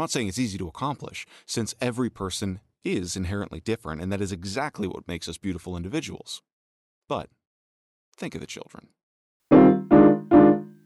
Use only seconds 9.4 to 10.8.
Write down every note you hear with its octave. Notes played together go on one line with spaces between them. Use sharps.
D#3 G3 C4 F4
D#3 G#3 D4 F4
D#3 G#3 D4 F4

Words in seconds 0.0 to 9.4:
not saying it's easy to accomplish, since every person is inherently different, and that is exactly what makes us beautiful individuals. But think of the children.